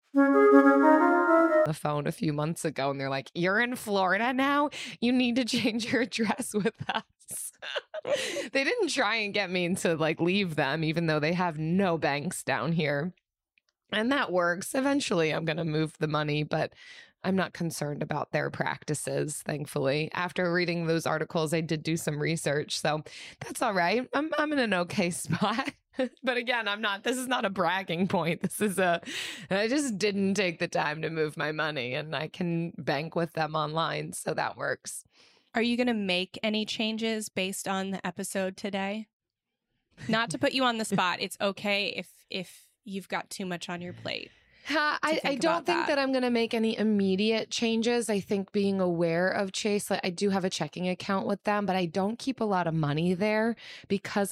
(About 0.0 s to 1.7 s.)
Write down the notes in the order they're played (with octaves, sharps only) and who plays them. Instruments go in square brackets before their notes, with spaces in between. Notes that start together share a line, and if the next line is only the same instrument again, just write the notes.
[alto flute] C#4
G#4
C#4
C#4
D#4
F4
E4
D#5